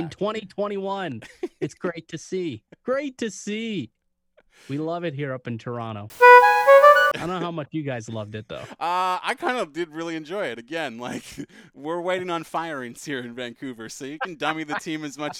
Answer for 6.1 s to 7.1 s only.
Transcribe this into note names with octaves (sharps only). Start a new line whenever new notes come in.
B4
G#5
C#5
D5
F#6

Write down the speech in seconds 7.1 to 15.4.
I don't know how much you guys loved it though. Uh, I kind of did really enjoy it. Again, like we're waiting on firings here in Vancouver, so you can dummy the team as much